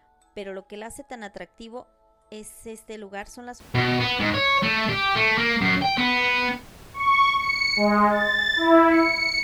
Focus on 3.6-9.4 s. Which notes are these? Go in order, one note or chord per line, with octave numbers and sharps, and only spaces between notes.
B2
B3
G#2
C#5
A3
G4
A3
A#3
F#2
G5
B3
C#6
C#7
G#3
A6
E4
C#7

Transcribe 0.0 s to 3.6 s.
pero lo que la hace tan atractivo es este lugar, son las